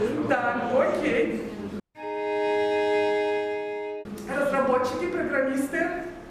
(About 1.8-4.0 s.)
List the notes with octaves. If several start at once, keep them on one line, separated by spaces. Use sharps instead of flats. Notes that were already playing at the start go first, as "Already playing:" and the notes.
D#4 G#4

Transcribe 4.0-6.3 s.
Разработчики, программисты.